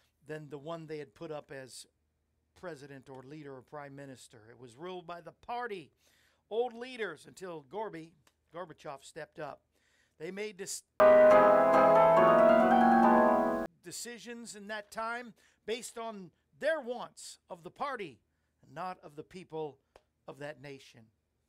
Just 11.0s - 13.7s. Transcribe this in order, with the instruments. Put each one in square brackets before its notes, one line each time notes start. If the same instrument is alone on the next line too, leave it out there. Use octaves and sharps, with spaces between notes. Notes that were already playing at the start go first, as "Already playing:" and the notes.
Already playing: [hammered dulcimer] D#3 G#3 B3 G4 B4
E3 G#3 C4 G#4
E3 G#3 C4 G#4
A4
A#2 F#3 B3 C#5
D#5
E5
F5
A#2 F#3 B3 F#5
G5
G#5
G#5
E3 G#3 B3 A5